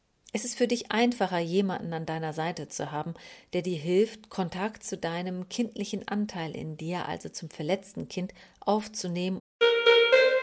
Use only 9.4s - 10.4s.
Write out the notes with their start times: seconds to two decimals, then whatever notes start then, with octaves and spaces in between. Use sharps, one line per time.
9.61 A#4
9.86 A#4
10.13 C5